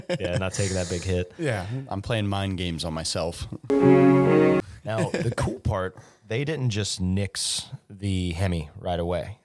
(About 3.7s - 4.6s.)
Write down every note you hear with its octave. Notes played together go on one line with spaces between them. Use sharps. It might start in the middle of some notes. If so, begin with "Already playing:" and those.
Already playing: C#4 G#4
C#3 F#3
C#4
D#3 F#3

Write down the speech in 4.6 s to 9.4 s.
Now, the cool part, they didn't just nix the Hemi right away.